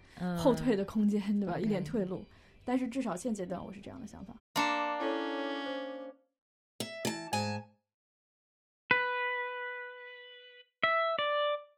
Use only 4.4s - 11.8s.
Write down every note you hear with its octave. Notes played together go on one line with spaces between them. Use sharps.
A#3 D4 C6 C#7 E7
C#4 E4 A4 C#5
C5
E5
E3 A5
G#2 G#5 A5
B4
E5
D5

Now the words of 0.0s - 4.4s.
嗯后退的空间，对吧一点退路。但是至少现阶段我是这样的想法。